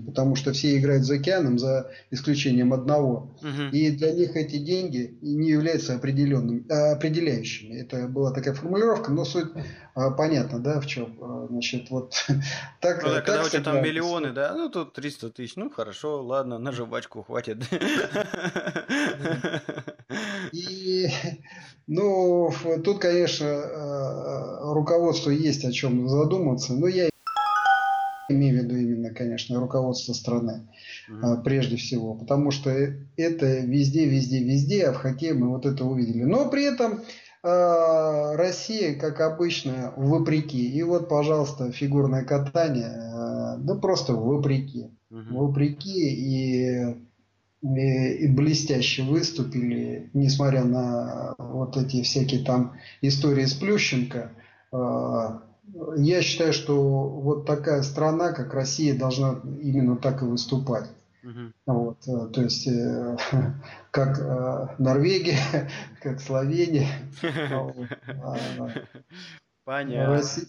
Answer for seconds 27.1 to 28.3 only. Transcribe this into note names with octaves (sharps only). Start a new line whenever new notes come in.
E6
G#5
D#6
F#6
G5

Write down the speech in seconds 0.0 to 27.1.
потому что все играют за океаном, за исключением одного. Угу. И для них эти деньги не являются определенными, а, определяющими. Это была такая формулировка, но суть а, понятна, да, в чем. А, значит, вот так. Ну, да, так когда у тебя там миллионы, да, ну тут 300 тысяч, ну хорошо, ладно, на жвачку хватит. И, ну, тут, конечно, э, руководству есть о чем задуматься, но я